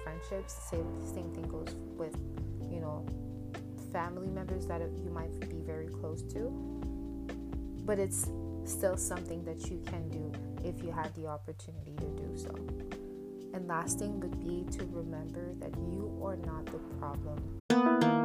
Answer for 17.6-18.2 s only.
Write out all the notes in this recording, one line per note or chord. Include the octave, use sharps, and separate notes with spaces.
A#3 B3
E4
D#3 A#3